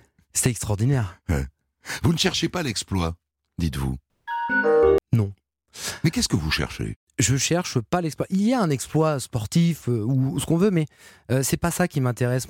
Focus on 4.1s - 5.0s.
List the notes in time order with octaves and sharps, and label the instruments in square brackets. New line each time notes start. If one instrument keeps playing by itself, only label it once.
[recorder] A#5 [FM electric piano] F#6 G#6
[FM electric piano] G#3 B3 C4 [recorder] F#6
[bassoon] D#3 [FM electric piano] B4 D#5 A#5 [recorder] D5
[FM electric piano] D#2 D#4 F4 [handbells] G4